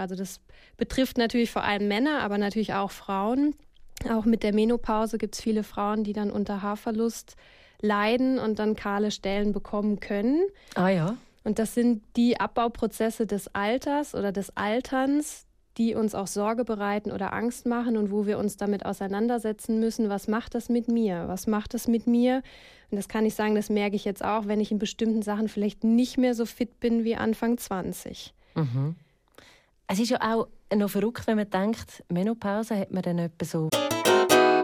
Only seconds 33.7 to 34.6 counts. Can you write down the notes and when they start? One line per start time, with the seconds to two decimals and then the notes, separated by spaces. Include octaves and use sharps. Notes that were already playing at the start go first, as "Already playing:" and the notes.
33.72 C#4 D4 G#4
33.91 E4 A4
34.05 G#3 A3 C4 F#4 A4 A#4
34.29 E3 G#3 B3 D#4 F#4 G#4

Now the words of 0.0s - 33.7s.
Also das betrifft natürlich vor allem Männer, aber natürlich auch Frauen. Auch mit der Menopause gibt es viele Frauen, die dann unter Haarverlust leiden und dann kahle Stellen bekommen können. Ah ja. Und das sind die Abbauprozesse des Alters oder des Alterns, die uns auch Sorge bereiten oder Angst machen und wo wir uns damit auseinandersetzen müssen, was macht das mit mir? Was macht das mit mir? Und das kann ich sagen, das merke ich jetzt auch, wenn ich in bestimmten Sachen vielleicht nicht mehr so fit bin wie Anfang 20. Mhm. Es ist ja auch noch verrückt, wenn man denkt, Menopause hat man dann etwa so